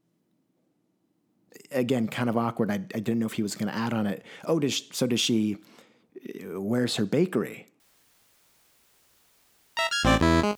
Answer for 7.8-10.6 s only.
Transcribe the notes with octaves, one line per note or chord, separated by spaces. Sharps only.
E5 A#5
F6 G#6
A1 C4 D5
E2 E4
G#3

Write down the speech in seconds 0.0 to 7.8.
Again, kind of awkward. I, I didn't know if he was going to add on it. Oh, does, so does she? Uh, where's her bakery?